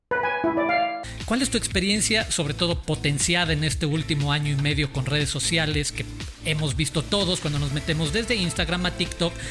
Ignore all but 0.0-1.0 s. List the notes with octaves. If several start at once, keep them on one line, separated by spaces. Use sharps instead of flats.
B4
G#5
E4
D5
F5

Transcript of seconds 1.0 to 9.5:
¿Cuál es tu experiencia, sobre todo potenciada en este último año y medio con redes sociales? Que hemos visto todos cuando nos metemos desde Instagram a TikTok